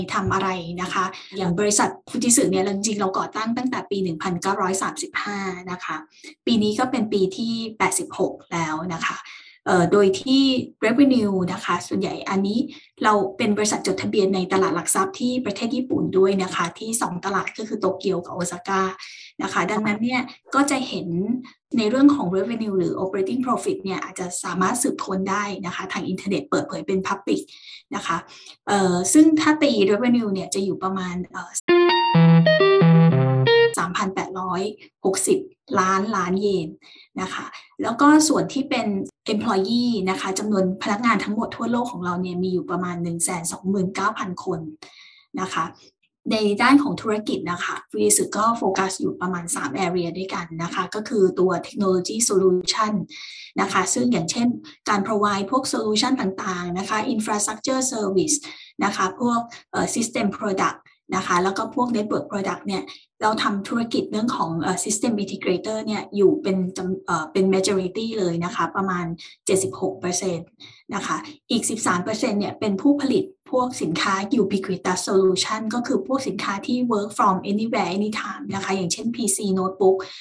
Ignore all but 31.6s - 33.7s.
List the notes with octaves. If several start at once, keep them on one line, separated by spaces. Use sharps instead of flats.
F4
A#5
E3
D#5
G4
E3
C3
A#4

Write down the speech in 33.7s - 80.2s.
3,860 ล้านล้านเยน นะคะแล้วก็ส่วนที่เป็น employee นะคะจำนวนพนักงานทั้งหมดทั่วโลกของเราเนี่ยมีอยู่ประมาณ 129,000 คน นะคะ ในด้านของธุรกิจนะคะฟูจิสึก็โฟกัสอยู่ประมาณ 3 area ด้วยกันนะคะ ก็คือตัว technology solution นะคะ ซึ่งอย่างเช่น การ provide พวก solution ต่างๆนะคะ infrastructure service นะคะ พวก system product นะคะ แล้วก็พวก network product เนี่ย เราทำธุรกิจเรื่องของ system integrator เนี่ยอยู่เป็น เป็น majority เลยนะคะประมาณ 76%นะคะ อีก 13%เนี่ยเป็นผู้ผลิตพวกสินค้า ubiquitous solution ก็คือพวกสินค้าที่ work from anywhere anytime นะคะอย่างเช่น PC notebook